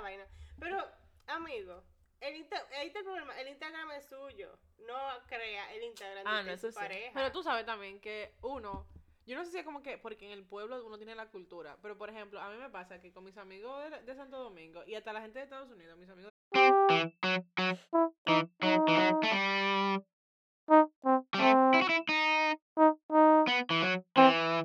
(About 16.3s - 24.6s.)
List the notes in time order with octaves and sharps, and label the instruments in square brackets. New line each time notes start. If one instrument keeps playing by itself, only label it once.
[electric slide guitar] C4 [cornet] G4
[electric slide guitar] E3
F#3
F#3
[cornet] E4
[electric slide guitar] E3 [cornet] D#4
[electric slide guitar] F#3 [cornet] D#4
[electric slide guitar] E3
F#3
A3
G3
[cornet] D#4
C4
[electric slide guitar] G3
[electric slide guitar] A3 [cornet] C4
[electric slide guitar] E4
F#4
E4
D#4
[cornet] D#4
D#4
[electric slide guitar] B3
E3
F#3
[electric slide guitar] E3 [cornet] C4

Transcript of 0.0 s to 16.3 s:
vaina. Pero, amigo, el inter- ahí está el problema, el Instagram es suyo, no crea el Instagram Ah, de no, tu eso sí. pareja. Pero tú sabes también que uno, yo no sé si es como que, porque en el pueblo uno tiene la cultura, pero por ejemplo, a mí me pasa que con mis amigos de, de Santo Domingo y hasta la gente de Estados Unidos, mis amigos